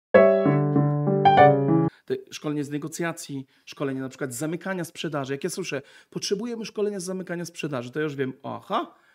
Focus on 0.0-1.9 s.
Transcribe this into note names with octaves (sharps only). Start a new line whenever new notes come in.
G3 C#5 E5
D3
D3
G3
G5
C#3 D5 F#5
E3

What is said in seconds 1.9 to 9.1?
Te szkolenie z negocjacji, szkolenie na przykład z zamykania sprzedaży. Jak ja słyszę, potrzebujemy szkolenia z zamykania sprzedaży, to ja już wiem, aha,